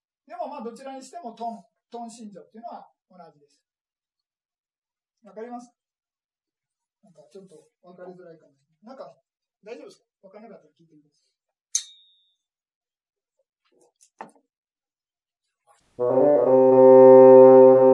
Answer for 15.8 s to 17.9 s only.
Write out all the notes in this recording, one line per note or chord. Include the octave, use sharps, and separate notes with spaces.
B2
C3
D3
B2
C3
C3
C3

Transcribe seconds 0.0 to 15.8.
でも、まあ、どちらにしても、トン、トン信条っていうのは同じです。わかります？なんか、ちょっとわかりづらいかもしれない。なんか、大丈夫ですか？わからなかったら聞いてください。